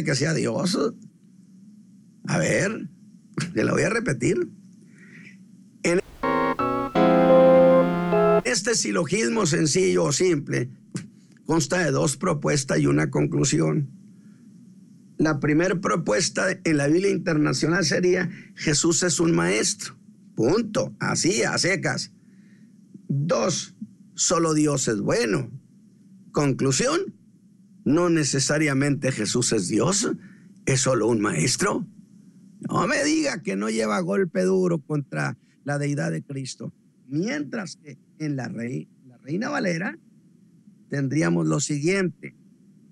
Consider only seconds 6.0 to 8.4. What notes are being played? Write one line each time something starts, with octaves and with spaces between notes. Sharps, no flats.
E2 C4 A#4 C#5
B2 C#4 E6
F3 G#3 C4 E4 F#5
C5
G#4 E5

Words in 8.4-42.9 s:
este silogismo sencillo o simple consta de dos propuestas y una conclusión. La primera propuesta en la Biblia internacional sería Jesús es un maestro. Punto. Así, a secas. Dos, solo Dios es bueno. Conclusión, no necesariamente Jesús es Dios, es solo un maestro. No me diga que no lleva golpe duro contra la deidad de Cristo. Mientras que en la, Reina Valera tendríamos lo siguiente.